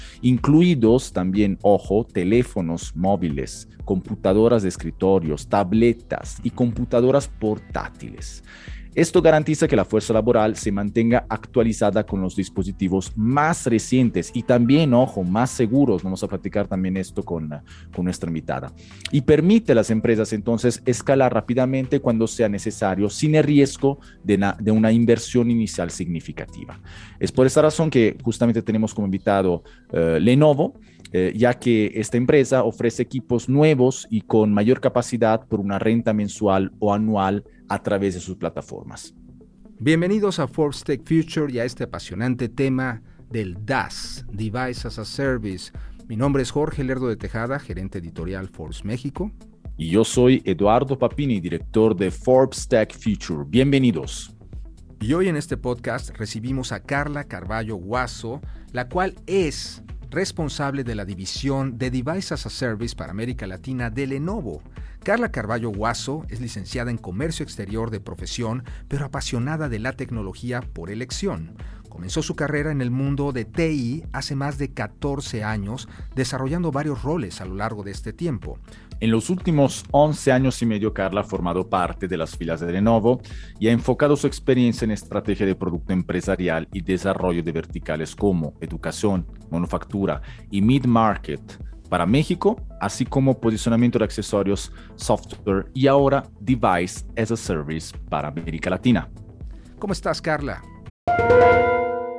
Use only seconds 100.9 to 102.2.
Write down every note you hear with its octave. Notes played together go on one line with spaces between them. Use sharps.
F5
A#4
B4
F5
B4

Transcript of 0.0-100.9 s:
incluidos también, ojo, teléfonos móviles, computadoras de escritorios, tabletas y computadoras portátiles. Esto garantiza que la fuerza laboral se mantenga actualizada con los dispositivos más recientes y también, ojo, más seguros. Vamos a platicar también esto con, con nuestra invitada. Y permite a las empresas entonces escalar rápidamente cuando sea necesario sin el riesgo de, de una inversión inicial significativa. Es por esta razón que justamente tenemos como invitado uh, Lenovo. Eh, ya que esta empresa ofrece equipos nuevos y con mayor capacidad por una renta mensual o anual a través de sus plataformas. Bienvenidos a Forbes Tech Future y a este apasionante tema del DAS, Device as a Service. Mi nombre es Jorge Lerdo de Tejada, gerente editorial Forbes México. Y yo soy Eduardo Papini, director de Forbes Tech Future. Bienvenidos. Y hoy en este podcast recibimos a Carla Carballo Guaso, la cual es responsable de la división de Device as a Service para América Latina de Lenovo. Carla Carballo Guaso es licenciada en Comercio Exterior de profesión, pero apasionada de la tecnología por elección. Comenzó su carrera en el mundo de TI hace más de 14 años, desarrollando varios roles a lo largo de este tiempo. En los últimos 11 años y medio, Carla ha formado parte de las filas de Lenovo y ha enfocado su experiencia en estrategia de producto empresarial y desarrollo de verticales como educación, manufactura y mid-market para México, así como posicionamiento de accesorios, software y ahora device as a service para América Latina. ¿Cómo estás, Carla?